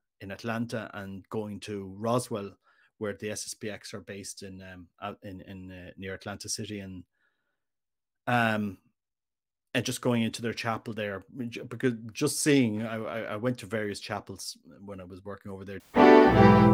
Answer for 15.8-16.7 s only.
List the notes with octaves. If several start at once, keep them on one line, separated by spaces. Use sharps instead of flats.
A3 B3 D4 F#4 G4 A4
B1 G#2 E3 E4 G4